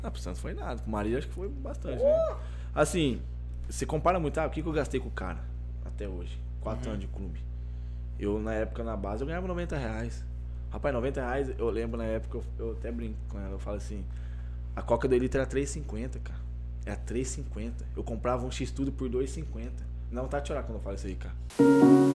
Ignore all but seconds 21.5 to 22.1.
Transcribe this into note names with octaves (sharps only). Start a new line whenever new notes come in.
C#3 A#4
C#3 F#4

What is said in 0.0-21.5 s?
Ah, pro Santos foi nada. Pro Maria acho que foi bastante, oh. né? Assim, você compara muito, ah, o que, que eu gastei com o cara até hoje? Quatro uhum. anos de clube. Eu, na época, na base, eu ganhava 90 reais. Rapaz, 90 reais, eu lembro na época, eu, eu até brinco com ela, eu falo assim, a coca do litro era 3,50, cara. Era 3,50. Eu comprava um X tudo por 2,50. Não tá de chorar quando eu falo isso aí, cara.